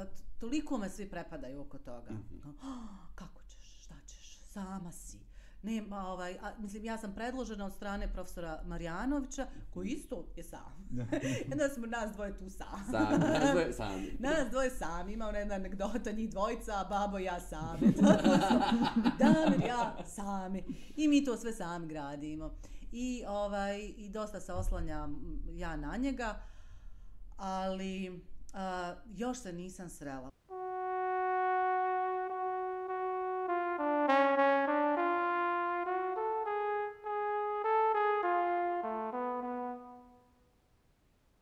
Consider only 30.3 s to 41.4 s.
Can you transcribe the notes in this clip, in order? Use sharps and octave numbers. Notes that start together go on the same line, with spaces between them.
F#4
F#4
F#4
F4
D4
C#4
C#4
D4
F4
F#4
A4
G#4
G#4
A4
G#4
F4
A3
B3
B3